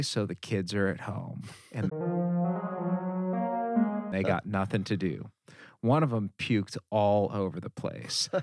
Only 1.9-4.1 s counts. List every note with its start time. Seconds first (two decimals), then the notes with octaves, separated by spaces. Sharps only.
1.91 D#3
2.01 F3
2.44 F#3
2.55 G#3
2.67 F#3
2.78 F3
2.88 F#3
3.33 A#3
3.76 G#3